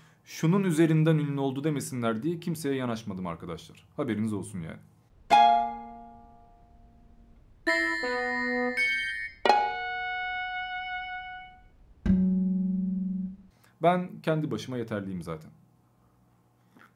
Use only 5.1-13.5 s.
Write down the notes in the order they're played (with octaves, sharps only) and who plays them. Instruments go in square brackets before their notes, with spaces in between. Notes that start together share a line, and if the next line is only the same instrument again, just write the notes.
[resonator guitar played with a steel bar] A#3 F5 G#5
[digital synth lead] E4 [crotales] A6 A#6 C7
[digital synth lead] B3
[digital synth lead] G6 [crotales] C#7
[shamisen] A#4 G#5 [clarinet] F#5
[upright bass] F#3 G#3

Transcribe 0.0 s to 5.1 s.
şunun üzerinden ünlü oldu demesinler diye kimseye yanaşmadım arkadaşlar. Haberiniz olsun yani.